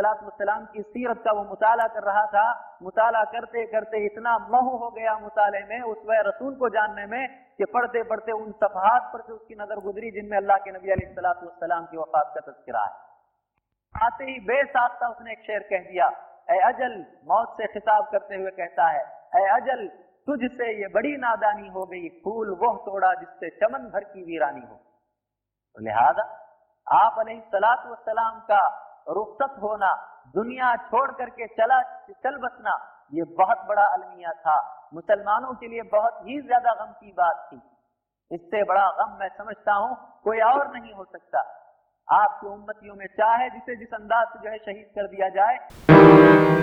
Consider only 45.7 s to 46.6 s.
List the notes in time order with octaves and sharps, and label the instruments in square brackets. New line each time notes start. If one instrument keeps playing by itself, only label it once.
[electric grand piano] D#3 E3 G3